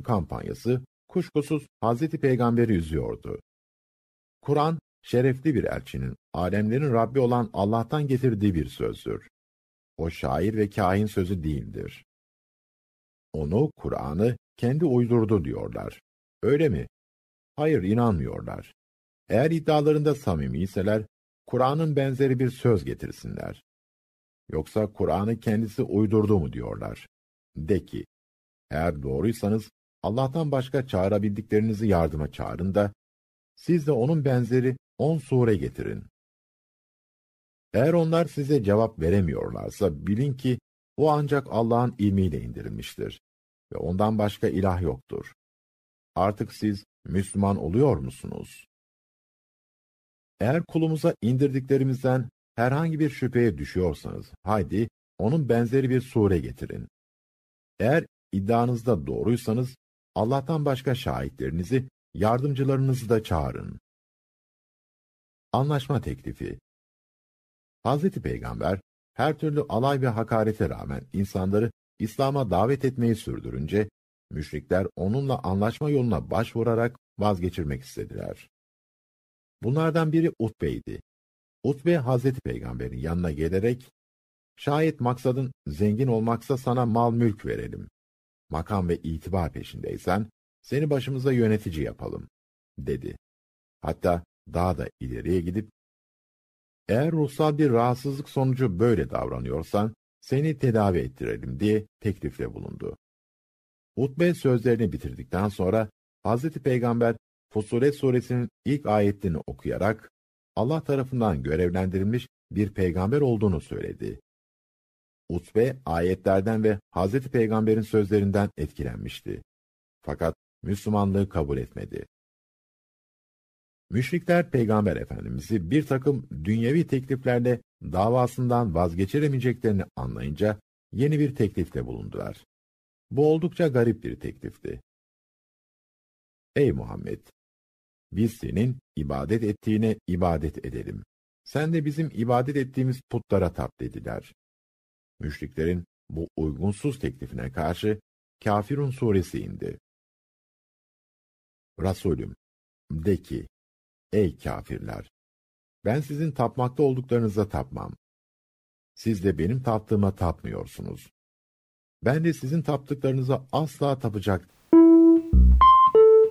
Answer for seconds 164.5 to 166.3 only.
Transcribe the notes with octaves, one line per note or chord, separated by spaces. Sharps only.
E4
B1
C6
A4